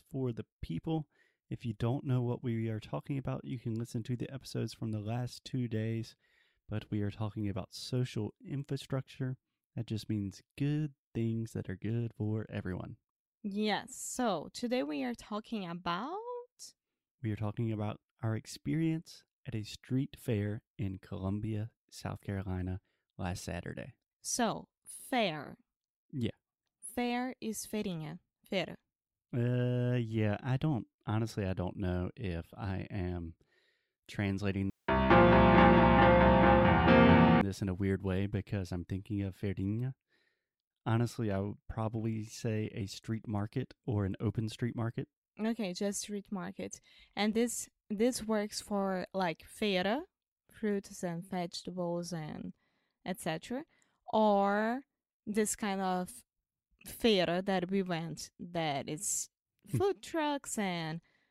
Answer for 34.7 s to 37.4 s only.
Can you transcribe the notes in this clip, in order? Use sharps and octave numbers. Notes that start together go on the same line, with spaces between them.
C2
A#2 F3
C2
A#2 F3
C2
A#2 F3
C2
A#2 F3
E2
C3 F3 A#3
E2